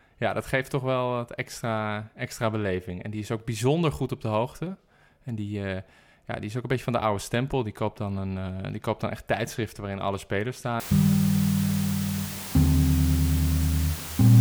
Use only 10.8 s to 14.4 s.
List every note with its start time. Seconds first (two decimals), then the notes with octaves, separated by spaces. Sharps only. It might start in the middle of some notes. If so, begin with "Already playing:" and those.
10.91 G2 D#3 G3
12.55 D#2 D3 F#3 C4
14.19 A#2 G3 C4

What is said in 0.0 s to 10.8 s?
ja, dat geeft toch wel wat extra, extra beleving. En die is ook bijzonder goed op de hoogte. En die, eh, ja, die is ook een beetje van de oude stempel. Die koopt dan, een, eh, die koopt dan echt tijdschriften waarin alle spelers staan.